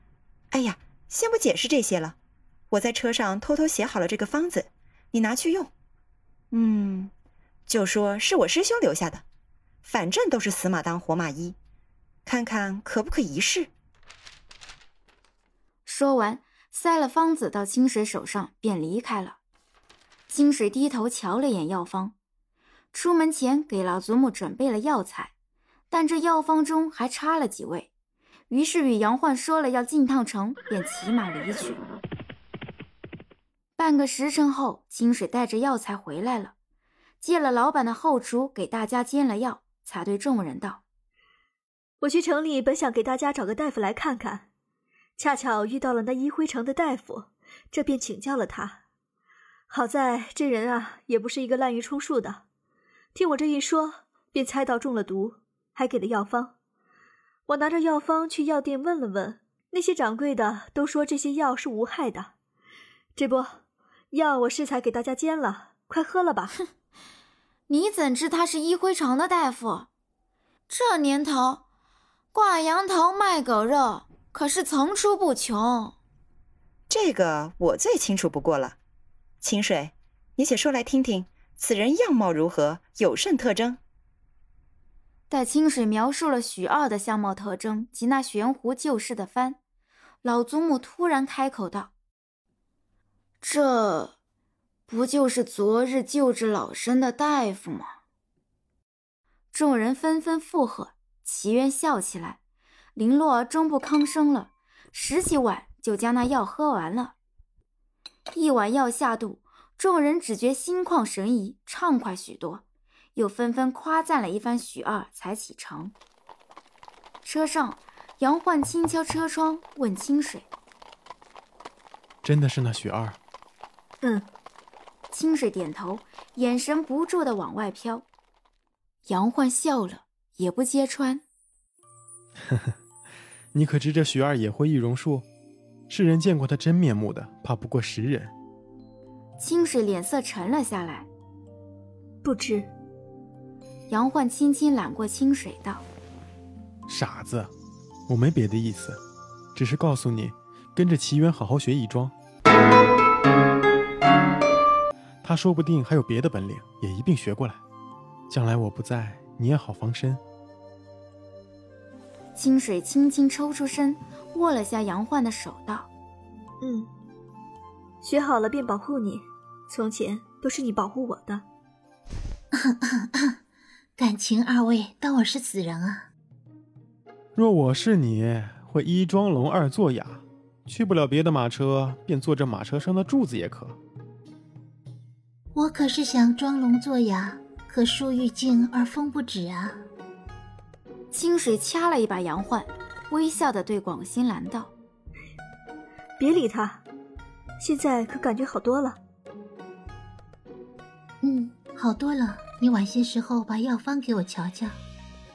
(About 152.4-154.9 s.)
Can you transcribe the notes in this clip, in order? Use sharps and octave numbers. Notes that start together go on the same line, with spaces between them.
A2 G#3 B3 A4
B4
A4
C#3 G#3 C#4
G#4
D3 F#3 C#4 F5
D5